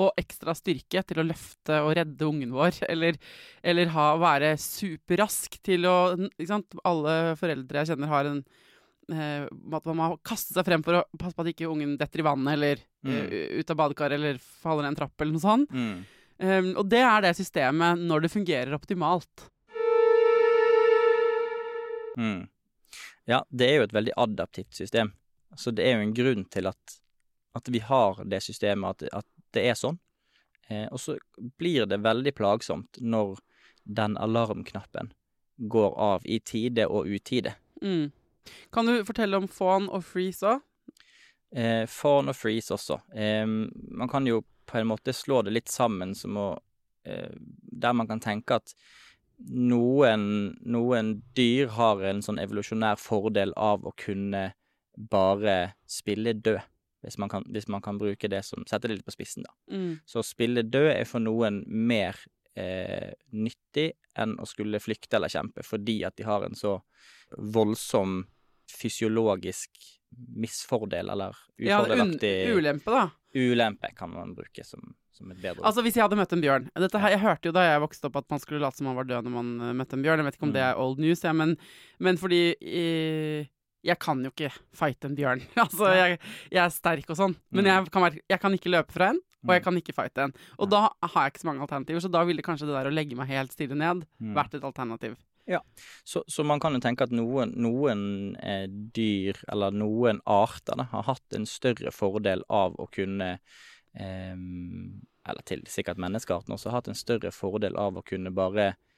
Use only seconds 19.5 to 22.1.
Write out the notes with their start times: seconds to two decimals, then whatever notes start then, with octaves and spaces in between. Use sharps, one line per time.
19.72 A4 A#4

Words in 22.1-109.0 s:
Mm. Ja, det er jo et veldig adaptivt system. Så det er jo en grunn til at, at vi har det systemet, at, at det er sånn. Eh, og så blir det veldig plagsomt når den alarmknappen går av i tide og utide. Mm. Kan du fortelle om fawn og freeze òg? Eh, fawn og freeze også. Eh, man kan jo på en måte slå det litt sammen som å eh, Der man kan tenke at noen, noen dyr har en sånn evolusjonær fordel av å kunne bare spille død, hvis man kan, hvis man kan bruke det som Sette det litt på spissen, da. Mm. Så å spille død er for noen mer eh, nyttig enn å skulle flykte eller kjempe, fordi at de har en så voldsom fysiologisk misfordel, eller Ja, un ufordelaktig ulempe, da. ulempe, kan man bruke som, som et bedre ord. Altså Hvis jeg hadde møtt en bjørn Dette her, Jeg hørte jo da jeg vokste opp at man skulle late som man var død når man eh, møtte en bjørn. Jeg vet ikke om det Mm. er old news, ja, men, men fordi eh, Jeg kan jo ikke fighte en bjørn. altså jeg, jeg er sterk og sånn, men Mm. jeg kan, være, jeg kan ikke løpe fra en, og jeg Mm. kan ikke fighte en. Og da har jeg ikke så mange alternativer, så da ville kanskje det der å legge meg helt stille ned Mm. vært et alternativ. Så, så man kan jo tenke at noen, noen eh, dyr, eller noen arter, da, har hatt en større fordel av å kunne eh, Eller til sikkert menneskearten også, har hatt en større fordel av å kunne bare